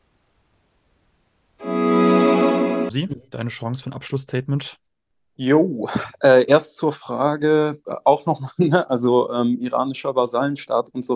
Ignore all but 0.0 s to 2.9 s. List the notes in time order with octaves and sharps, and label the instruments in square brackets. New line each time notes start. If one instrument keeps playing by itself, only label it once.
[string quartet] F#3 B3 C#4 E4 G#4